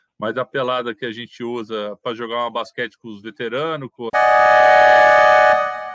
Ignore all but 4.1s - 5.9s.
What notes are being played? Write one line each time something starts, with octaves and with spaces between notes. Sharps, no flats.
D5 D#5 F#5 G#5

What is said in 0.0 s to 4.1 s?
mas a pelada que a gente usa para jogar uma basquete com os veteranos, com